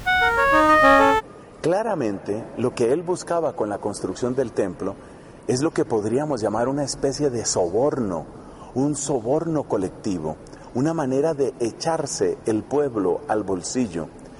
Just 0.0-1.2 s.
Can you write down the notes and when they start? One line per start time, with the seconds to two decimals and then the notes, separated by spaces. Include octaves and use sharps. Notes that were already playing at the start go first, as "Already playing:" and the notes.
0.07 F#5
0.21 A#4
0.37 C#5
0.52 D#4
0.68 D#5
0.83 C#4
0.99 A4